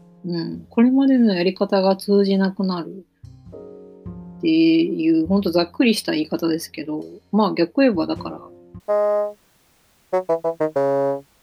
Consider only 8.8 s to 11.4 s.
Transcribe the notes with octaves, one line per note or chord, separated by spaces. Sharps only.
G#3
F#3
E3
E3
D#3
C#3